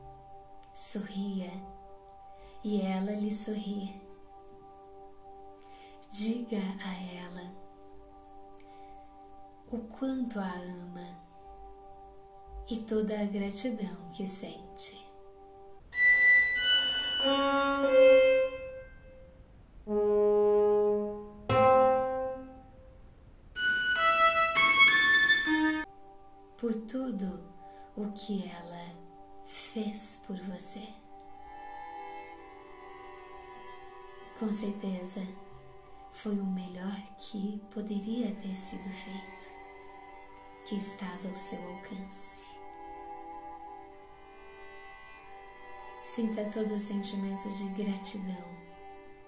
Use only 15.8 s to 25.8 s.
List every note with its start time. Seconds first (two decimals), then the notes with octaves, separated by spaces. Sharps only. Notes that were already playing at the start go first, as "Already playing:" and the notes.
15.95 B6
16.59 F#6
17.23 C#4
17.86 C5
19.89 G#3
21.50 C4
23.58 F#6
23.98 E5
24.56 C#6
24.90 A6
25.48 D#4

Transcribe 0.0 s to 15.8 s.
sorria e ela lhe sorria. Diga a ela o quanto a ama e toda a gratidão que sente